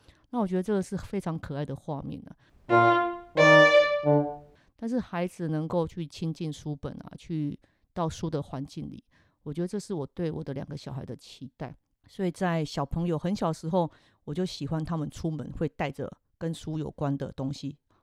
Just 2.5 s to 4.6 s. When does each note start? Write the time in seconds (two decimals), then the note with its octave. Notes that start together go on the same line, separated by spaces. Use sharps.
2.70 A#2 F4
3.37 D#3 D5
4.05 D3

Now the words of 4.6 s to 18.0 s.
但是孩子能够去亲近书本啊，去到书的环境里，我觉得这是我对我的两个小孩的期待。所以在小朋友很小时候，我就喜欢他们出门会带着跟书有关的东西。